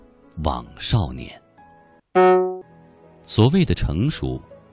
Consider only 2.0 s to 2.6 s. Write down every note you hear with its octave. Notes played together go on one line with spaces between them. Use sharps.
F#3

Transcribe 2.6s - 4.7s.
所谓的成熟，